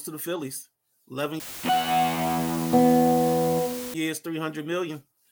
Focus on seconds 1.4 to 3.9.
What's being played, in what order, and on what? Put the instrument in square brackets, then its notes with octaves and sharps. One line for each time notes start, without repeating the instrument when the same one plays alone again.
[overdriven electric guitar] E2 F#5
[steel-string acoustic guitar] B3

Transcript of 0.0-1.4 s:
to the Phillies. 11